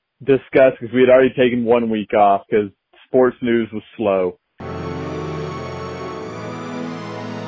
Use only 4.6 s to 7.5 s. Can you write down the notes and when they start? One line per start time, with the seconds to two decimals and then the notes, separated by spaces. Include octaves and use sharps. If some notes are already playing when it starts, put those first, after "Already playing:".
Already playing: F2 C3 D#3 F#3 A3 C#6
4.85 D6
5.16 C#6
6.10 A2 E3 G#3 B3 D6
6.41 D6
6.72 C6
7.03 A#5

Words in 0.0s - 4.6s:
discussed because we had already taken one week off because sports news was slow.